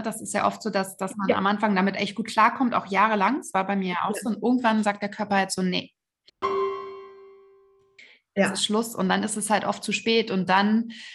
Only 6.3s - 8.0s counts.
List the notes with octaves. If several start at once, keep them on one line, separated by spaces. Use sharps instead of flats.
G4 C6 C#6